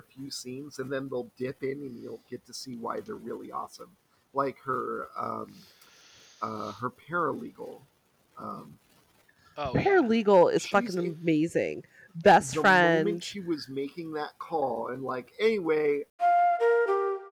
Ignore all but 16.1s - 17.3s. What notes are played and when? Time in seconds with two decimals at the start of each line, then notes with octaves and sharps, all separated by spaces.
16.20 F5
16.60 A#4
16.87 G4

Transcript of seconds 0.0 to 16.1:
a few scenes, and then they'll dip in, and you'll get to see why they're really awesome. Like her, um, uh, her paralegal. Um, oh, yeah. paralegal is She's fucking a- amazing. Best the friend. moment she was making that call, and like, anyway,